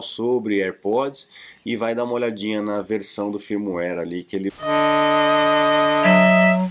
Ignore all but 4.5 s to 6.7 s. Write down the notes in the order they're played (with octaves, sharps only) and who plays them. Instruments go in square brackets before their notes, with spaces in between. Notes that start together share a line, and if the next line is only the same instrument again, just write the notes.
[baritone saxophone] D3 [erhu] D#5
[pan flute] F#3 [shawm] E5